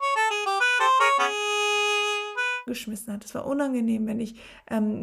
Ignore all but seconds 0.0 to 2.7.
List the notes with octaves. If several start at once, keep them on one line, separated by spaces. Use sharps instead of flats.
C#5
A4
G#4
G4
B4
G4 A4 C5
G#4 A#4 C#5
B3 C#4 G#4
B4